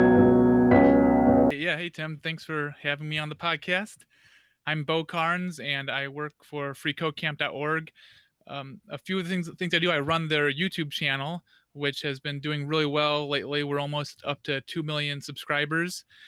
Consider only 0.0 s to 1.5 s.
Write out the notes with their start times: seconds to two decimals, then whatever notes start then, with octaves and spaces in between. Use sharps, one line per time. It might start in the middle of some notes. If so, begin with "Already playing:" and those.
Already playing: C#2 B2 F#3 G#6
0.16 C#2 B2 F#3
0.71 C#2 B2 F#3 C#4 B6
1.27 B2 F#3 C#4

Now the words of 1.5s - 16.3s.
Yeah. Hey, Tim. Thanks for having me on the podcast. I'm Bo Carnes, and I work for freecodecamp.org. Um, a few of the things, things I do, I run their YouTube channel, which has been doing really well lately. We're almost up to 2 million subscribers